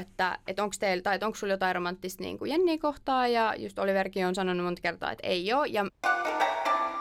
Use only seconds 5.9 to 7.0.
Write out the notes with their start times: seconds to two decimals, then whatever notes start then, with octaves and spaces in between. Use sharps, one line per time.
6.04 F4 G4 F#5
6.25 D#4 A4 A#4
6.40 C#5 E5 G5 A#5
6.65 C4 E4 D5 A5